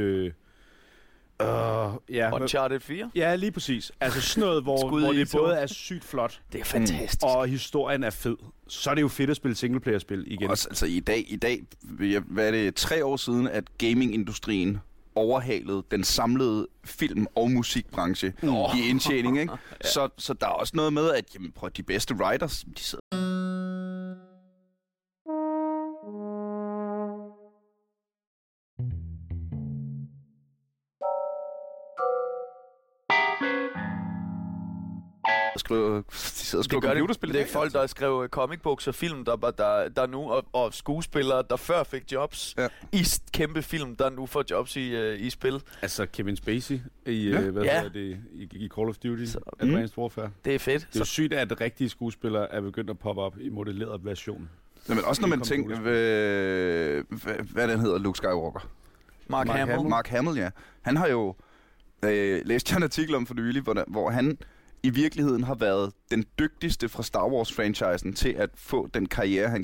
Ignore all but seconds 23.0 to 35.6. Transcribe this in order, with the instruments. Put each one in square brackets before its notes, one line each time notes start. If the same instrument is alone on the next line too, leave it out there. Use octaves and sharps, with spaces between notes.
[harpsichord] F#3
[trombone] D#4
G#3
[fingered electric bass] B2
E2
E2
C#3 A3
[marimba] C#5 D5 F#5 G5 A#5 E6
B4 C5 F#5 D6 E6 F6
[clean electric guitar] G4 G#4 E5 F#5 G5 A#5
C#4 B4 C5
F2 G#2
C#5 E5 F#5 G5 A5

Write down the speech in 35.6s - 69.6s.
og skriver, de sidder og skriver det computerspil. det. Det er folk, der skrev øh, comic books og film, der, der, der nu, og, og skuespillere, der før fik jobs Ja. i kæmpe film, der nu får jobs i, uh, i spil. Altså Kevin Spacey i, Ja. ja. hvad Ja. hedder det, i, i Call of Duty, Så- så, Advanced Warfare. Det er fedt. Det er jo sygt, at rigtige skuespillere er begyndt at poppe op i modelleret version. Ja, men også når man er tænker, hvad, hvad, hvad den hedder, Luke Skywalker. Mark, Mark Hamill. Hamill. Mark Hamill, ja. Han har jo øh, læst en artikel om for nylig, hvor, der, hvor han i virkeligheden har været den dygtigste fra Star Wars-franchisen til at få den karriere, han